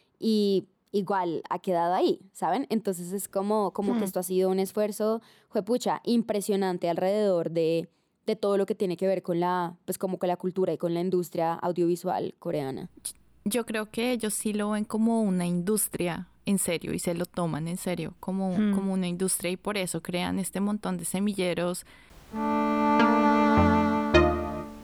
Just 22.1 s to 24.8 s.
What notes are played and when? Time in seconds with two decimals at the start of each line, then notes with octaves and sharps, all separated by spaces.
22.34 A3 D4
22.99 A#3
23.57 F2
24.14 D#2 F4 D#5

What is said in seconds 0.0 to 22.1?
y igual ha quedado ahí, ¿saben? Entonces es como, como que esto ha sido un esfuerzo, pucha, impresionante alrededor de de todo lo que tiene que ver con la, pues como con la cultura y con la industria audiovisual coreana. Yo creo que ellos sí lo ven como una industria en serio y se lo toman en serio como, hmm. como una industria y por eso crean este montón de semilleros,